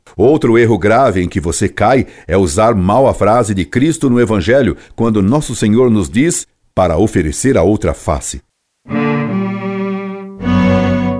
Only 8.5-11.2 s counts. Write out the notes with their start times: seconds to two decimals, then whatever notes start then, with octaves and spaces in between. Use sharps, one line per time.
8.90 A#2 D3
9.32 G3
10.40 G1 F#2 F#3 B3 C#5